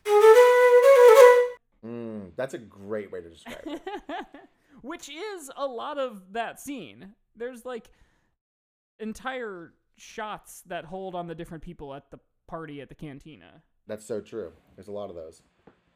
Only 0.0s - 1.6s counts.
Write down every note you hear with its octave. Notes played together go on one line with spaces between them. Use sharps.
G#4
A4
B4
C#5
B4
A4
C#5
B4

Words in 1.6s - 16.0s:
Mm, that's a great way to describe it. which is a lot of that scene. There's like entire shots that hold on the different people at the party at the cantina. That's so true. There's a lot of those.